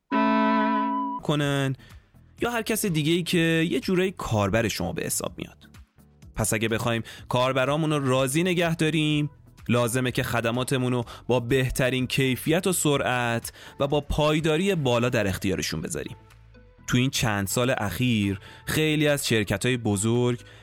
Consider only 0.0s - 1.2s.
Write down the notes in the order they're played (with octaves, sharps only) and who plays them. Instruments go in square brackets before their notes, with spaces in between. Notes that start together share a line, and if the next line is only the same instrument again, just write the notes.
[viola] A3 [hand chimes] C#4 [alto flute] B5